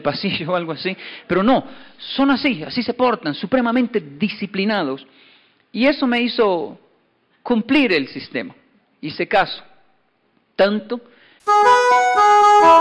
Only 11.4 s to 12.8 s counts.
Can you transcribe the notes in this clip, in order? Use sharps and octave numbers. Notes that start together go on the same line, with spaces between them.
G#4
B4
F#5
G#4
G#4
E4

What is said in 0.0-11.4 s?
pasillo o algo así. Pero no, son así, así se portan, supremamente disciplinados. Y eso me hizo cumplir el sistema. Hice caso. Tanto